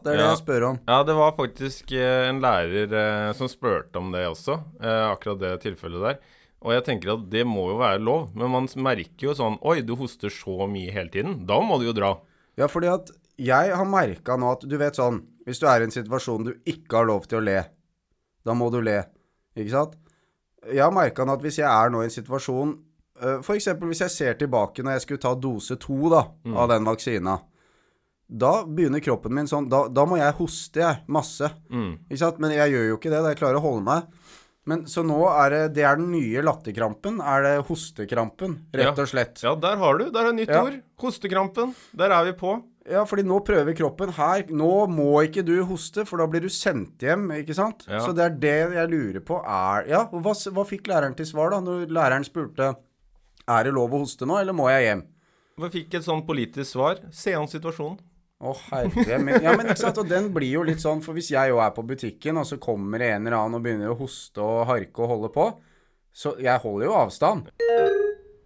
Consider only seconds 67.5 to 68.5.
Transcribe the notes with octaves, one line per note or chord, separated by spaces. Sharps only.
A#4
F5
G4
G#4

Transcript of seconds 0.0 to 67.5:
Det er det jeg spør om. ja, det var faktisk eh, en lærer eh, som spurte om det også, eh, akkurat det tilfellet der. Og jeg tenker at det må jo være lov, men man merker jo sånn Oi, du hoster så mye hele tiden. Da må du jo dra. Ja, fordi at jeg har merka nå at du vet sånn Hvis du er i en situasjon du ikke har lov til å le, da må du le. Ikke sant? Jeg har merka nå at hvis jeg er nå i en situasjon F.eks. hvis jeg ser tilbake når jeg skulle ta dose to da, av den vaksina. Da begynner kroppen min sånn Da, da må jeg hoste, jeg. Masse. Mm. Ikke sant? Men jeg gjør jo ikke det. da Jeg klarer å holde meg. Men så nå er det Det er den nye latterkrampen. Er det hostekrampen, rett Ja. og slett. Ja, der har du. Der er nytt Ja. ord. Hostekrampen. Der er vi på. Ja, fordi nå prøver kroppen her Nå må ikke du hoste, for da blir du sendt hjem, ikke sant? Ja. Så det er det jeg lurer på er Ja, hva, hva fikk læreren til svar, da, når læreren spurte Er det lov å hoste nå, eller må jeg hjem? Vi fikk et sånn politisk svar. Se an situasjonen. Å, herre min Ja, men ikke sant, og den blir jo litt sånn, for hvis jeg jo er på butikken, og så kommer det en eller annen og begynner å hoste og harke og holde på, så jeg holder jo avstand.